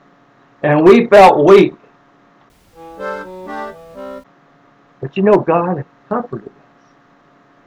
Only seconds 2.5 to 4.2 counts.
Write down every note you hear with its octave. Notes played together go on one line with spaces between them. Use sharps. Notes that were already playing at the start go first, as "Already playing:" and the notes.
E3
G3 D4 A4 C5
F#3
A3 D4 G4
E3
G3 C4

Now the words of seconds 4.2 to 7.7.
But you know, God comforted us.